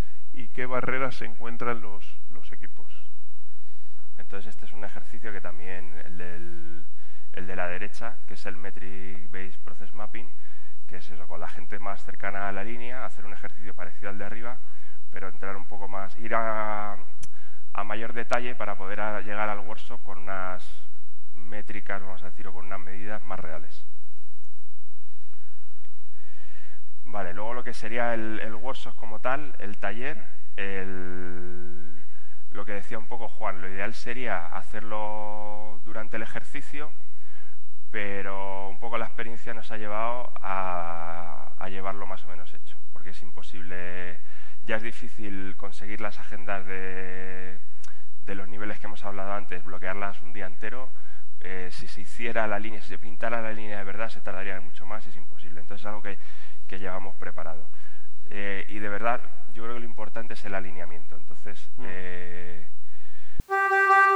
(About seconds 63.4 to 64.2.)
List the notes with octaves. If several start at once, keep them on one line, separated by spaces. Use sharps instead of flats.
G4
G4
G4